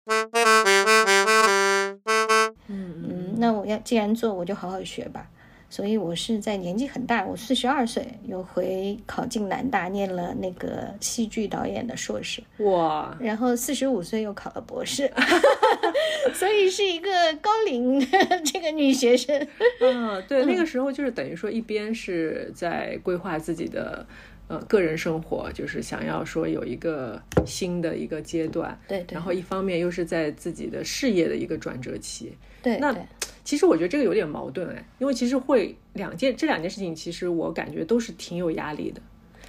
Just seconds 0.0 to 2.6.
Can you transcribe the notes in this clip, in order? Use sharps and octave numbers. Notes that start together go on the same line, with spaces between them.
A3
A#3
A3
G3
A3
G3
A3
A3
G3
A3
A3